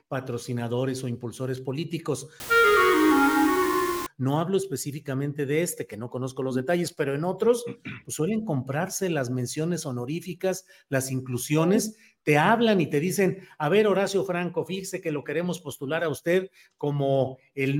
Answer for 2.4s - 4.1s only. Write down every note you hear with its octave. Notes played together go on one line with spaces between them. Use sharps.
A#4
G#4
F#4
D#4
C#4
D#4
F#4
F#4
F4